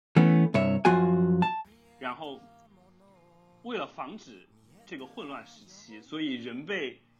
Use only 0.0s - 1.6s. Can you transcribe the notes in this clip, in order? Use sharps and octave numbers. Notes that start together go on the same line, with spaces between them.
E3 A3 B3 C#4
C2 G2 C#5 E5
F#2 F3 F4 F#4 G#5
A5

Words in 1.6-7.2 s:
然后为了防止这个混乱时期，所以人被